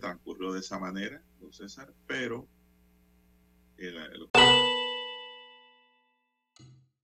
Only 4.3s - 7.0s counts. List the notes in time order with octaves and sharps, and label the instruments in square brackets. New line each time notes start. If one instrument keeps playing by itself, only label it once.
[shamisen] B3 A#4 [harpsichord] A5 B5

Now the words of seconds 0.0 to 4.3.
transcurrió de esa manera, don César, pero lo